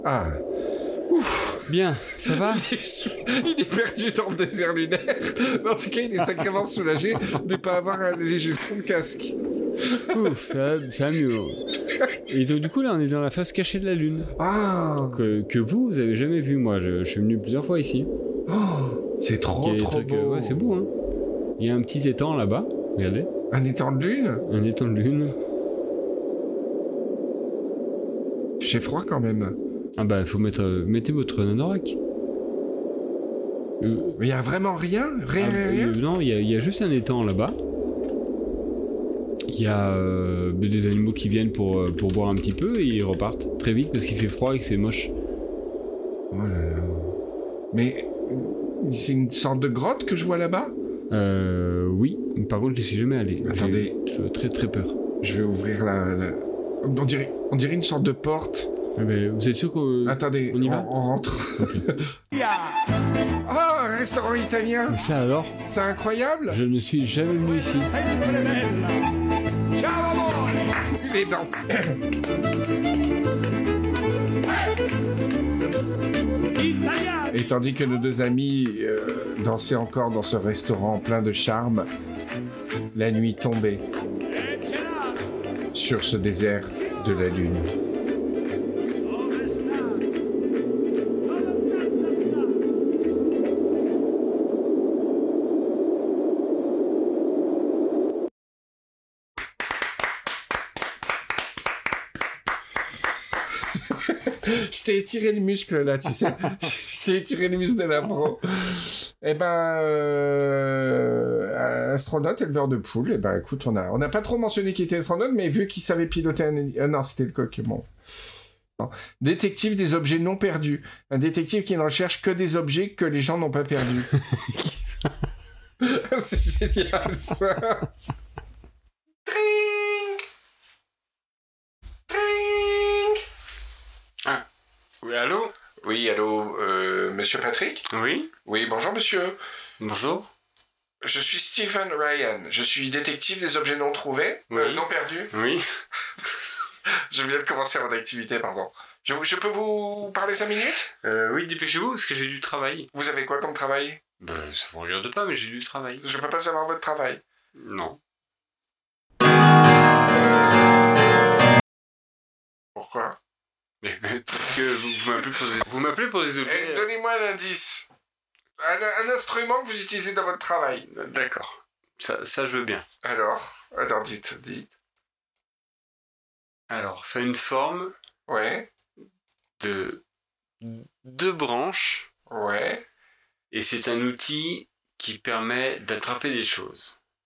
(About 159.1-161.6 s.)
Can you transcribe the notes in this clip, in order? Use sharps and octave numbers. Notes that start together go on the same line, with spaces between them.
D#3 G#3 B3 F#4
F#4
A#2 F#3 A#3
A#2 F#3 A#3
B4
A#4
A4
G#4
A#2 F#3 A#3 G4
A#2 F#3 A#3 A4
B2 G3 A#3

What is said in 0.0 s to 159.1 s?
Ah Bien, ça va Il est sou- il est perdu dans le désert lunaire. Mais en tout cas, il est sacrément soulagé de ne pas avoir à aller jusqu'au casque. Ouf, ça, ça mieux. Et donc, du coup, là, on est dans la face cachée de la Lune. Ah, Que, que vous, vous avez jamais vu. Moi, je, je suis venu plusieurs fois ici. c'est Il trop trucs, beau. euh, ouais, c'est beau, hein. Il y a un petit étang là-bas. Regardez. Un étang de lune? Un étang de lune. J'ai froid quand même. Ah bah, faut mettre, euh, mettez votre anorak. Euh, il y a vraiment rien? Rien, ah, rien, rien? euh, non, il y, a- il y a juste un étang là-bas. Il y a euh, des animaux qui viennent pour, pour boire un petit peu et ils repartent très vite parce qu'il fait froid et que c'est moche. Oh là là. Mais c'est une sorte de grotte que je vois là-bas? Euh, oui, par contre, je ne suis jamais allé. Attendez. J'ai très très peur. Je vais ouvrir la... la- On, dirait, on dirait une sorte de porte. Ah ben, vous êtes sûr que... Attendez, on y va on rentre. Ah, un restaurant italien Mais ça alors C'est incroyable Je ne suis jamais venu ici. Les danses. Et tandis que nos deux amis euh, dansaient encore dans ce restaurant plein de charme, la nuit tombait sur ce désert de la lune. Étiré le muscle là, tu sais. Je t'ai étiré le muscle de l'avant. Eh ben, euh, astronaute, éleveur de poules. Eh ben, écoute, on a, on n'a pas trop mentionné qu'il était astronaute, mais vu qu'il savait piloter un, ah non, c'était le coq. Bon. Non. Détective des objets non perdus. Un détective qui ne recherche que des objets que les gens n'ont pas perdus. C'est génial ça. Oui, allô Oui, allô, euh, monsieur Patrick Oui Oui, bonjour monsieur. Bonjour Je suis Stephen Ryan. Je suis détective des objets non trouvés, euh, Oui. non perdus. Oui Je viens de commencer mon activité, pardon. Je, je peux vous parler cinq minutes? Euh, Oui, dépêchez-vous, parce que j'ai du travail. Vous avez quoi comme travail? Ben, ça vous regarde pas, mais j'ai du travail. Je peux pas savoir votre travail. Non.